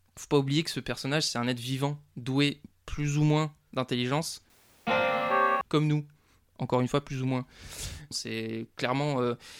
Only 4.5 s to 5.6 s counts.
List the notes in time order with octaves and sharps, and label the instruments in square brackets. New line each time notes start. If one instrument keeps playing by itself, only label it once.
[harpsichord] A#3 C4 D4
[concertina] G4 C#5